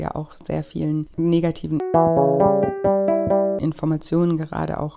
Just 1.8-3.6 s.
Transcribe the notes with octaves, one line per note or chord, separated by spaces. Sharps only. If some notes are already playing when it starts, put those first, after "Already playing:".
Already playing: F#4
E3
C#3
G3
G4
G3
E4
G3